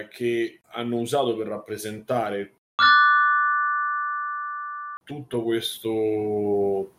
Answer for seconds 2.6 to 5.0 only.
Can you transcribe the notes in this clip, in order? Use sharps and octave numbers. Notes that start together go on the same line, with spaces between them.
D6 F6 F#6 A6